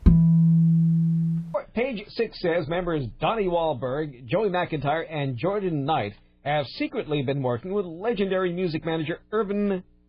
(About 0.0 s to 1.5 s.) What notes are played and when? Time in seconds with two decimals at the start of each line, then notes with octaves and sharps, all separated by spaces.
0.06 E3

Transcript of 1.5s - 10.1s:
page 6 says members Donnie Wahlberg, Joey McIntyre, and Jordan Knight have secretly been working with legendary music manager Irvin